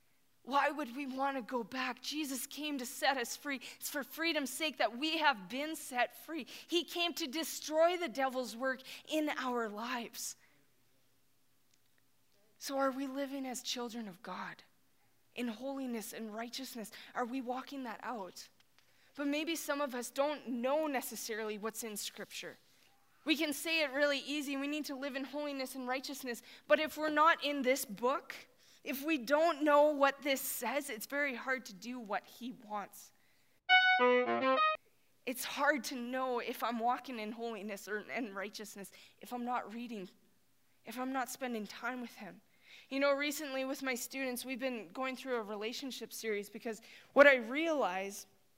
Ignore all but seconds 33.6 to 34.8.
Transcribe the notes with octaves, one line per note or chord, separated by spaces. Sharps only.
F#5
B3
A#2
C4
D#5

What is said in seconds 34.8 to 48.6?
It's hard to know if I'm walking in holiness or in righteousness if I'm not reading, if I'm not spending time with Him. You know, recently with my students, we've been going through a relationship series because what I realize